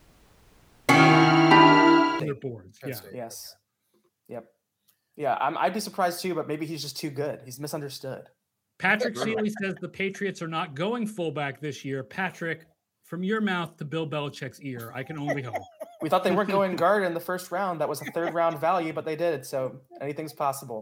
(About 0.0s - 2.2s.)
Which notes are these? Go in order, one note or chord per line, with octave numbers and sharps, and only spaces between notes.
D#3 C#4 E4 F#4 F6
D4 G4 B5 B6 F7